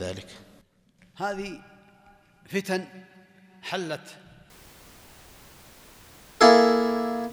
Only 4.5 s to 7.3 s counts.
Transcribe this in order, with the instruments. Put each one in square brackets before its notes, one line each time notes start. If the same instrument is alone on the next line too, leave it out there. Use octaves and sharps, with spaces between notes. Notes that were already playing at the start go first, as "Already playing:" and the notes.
[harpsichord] A#3 E4 G#4 A4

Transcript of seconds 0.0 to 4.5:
ذلك؟ هذه فتن حلت